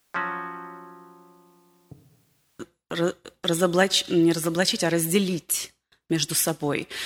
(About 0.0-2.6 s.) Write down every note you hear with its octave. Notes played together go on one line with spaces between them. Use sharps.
F3 F#3 C#4 F#4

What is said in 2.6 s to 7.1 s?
раз, разоблач, не разоблачить, а разделить между собой.